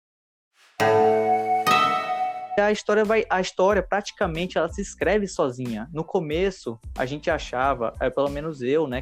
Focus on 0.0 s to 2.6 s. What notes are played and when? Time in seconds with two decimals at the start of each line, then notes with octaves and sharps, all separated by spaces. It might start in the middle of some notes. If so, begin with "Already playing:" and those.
0.80 A2 F#5
1.67 D#5 E5